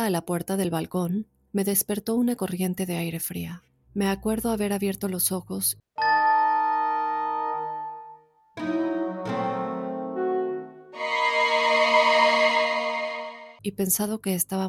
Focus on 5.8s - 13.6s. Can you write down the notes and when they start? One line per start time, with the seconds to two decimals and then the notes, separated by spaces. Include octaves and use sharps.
5.98 D#3 A#4 D#5 A5 A6
8.57 F#3 D#4 E4
9.25 D#3 A3 C4
10.15 F#4
10.96 A#3 D#5 A#5 B5 C#6 C7